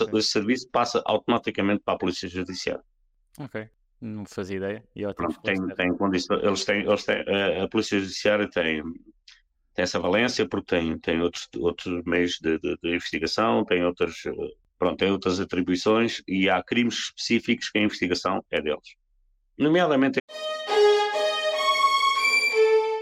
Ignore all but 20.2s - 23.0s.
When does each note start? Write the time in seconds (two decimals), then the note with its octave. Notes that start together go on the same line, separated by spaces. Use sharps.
20.31 D#5
20.69 G#4
21.14 D#5
21.56 C#6
22.19 D7
22.55 A4